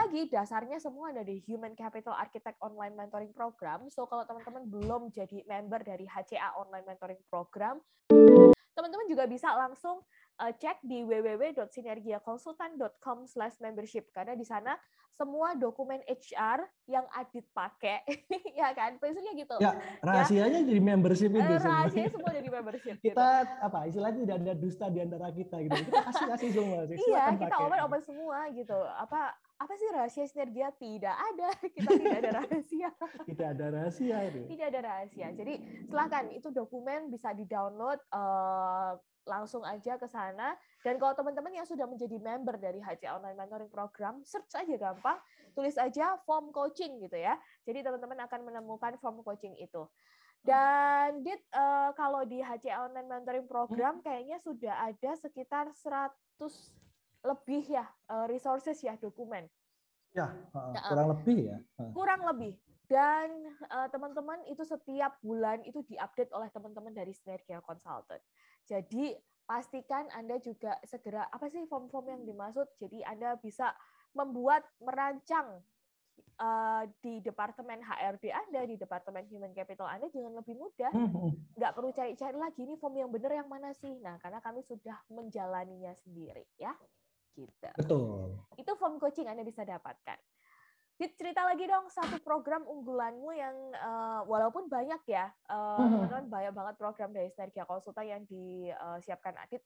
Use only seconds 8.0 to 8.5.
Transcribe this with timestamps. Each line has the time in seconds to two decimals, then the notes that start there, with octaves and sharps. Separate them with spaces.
8.10 A3 D4 A4
8.28 B3 B4
8.37 F#3